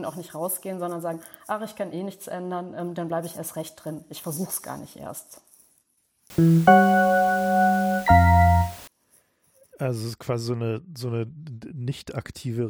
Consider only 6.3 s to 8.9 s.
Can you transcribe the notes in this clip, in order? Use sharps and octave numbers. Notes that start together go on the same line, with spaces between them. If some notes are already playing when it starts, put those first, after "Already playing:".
E3
G3 C#5 F#5 F#6
F2 F5 A#5 B6